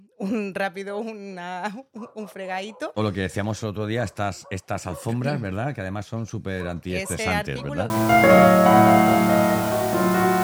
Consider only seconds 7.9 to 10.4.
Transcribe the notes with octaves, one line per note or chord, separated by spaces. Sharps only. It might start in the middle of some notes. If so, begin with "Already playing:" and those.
Already playing: A2
F5
F#3 C#5
D#5
F5
A2 F#5
F5
F#3 F5
D#5
A2 D#5
F#4
F#3 F4
F#4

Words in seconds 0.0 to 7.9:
un rápido una- un fregadito. O lo que decíamos el otro día, estas, estas alfombras, ¿verdad? Que además son súper Ese antiestresantes, artículo ¿verdad?